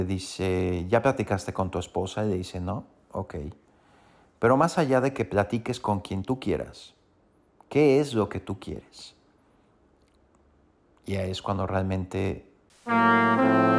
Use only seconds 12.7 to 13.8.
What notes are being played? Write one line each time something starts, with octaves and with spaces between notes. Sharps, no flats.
A2 F#3 A#3
A2 F3 C4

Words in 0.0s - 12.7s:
dice, ¿ya platicaste con tu esposa? Y le dice, no, ok. Pero más allá de que platiques con quien tú quieras, ¿qué es lo que tú quieres? Y ahí es cuando realmente